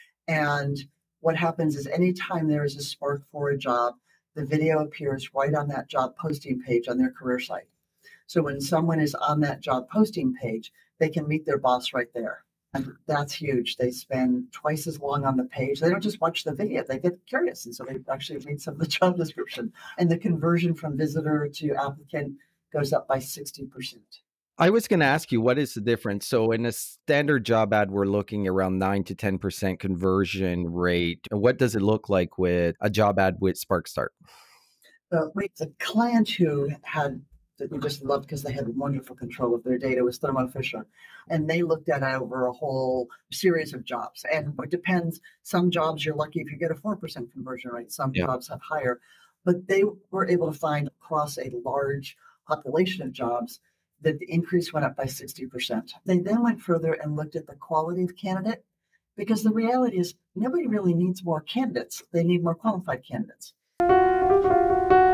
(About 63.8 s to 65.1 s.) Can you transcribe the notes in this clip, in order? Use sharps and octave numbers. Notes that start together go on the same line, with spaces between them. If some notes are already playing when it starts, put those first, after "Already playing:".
Already playing: F4
F#4
F#4
G4
F#4
F4
F#4
F#4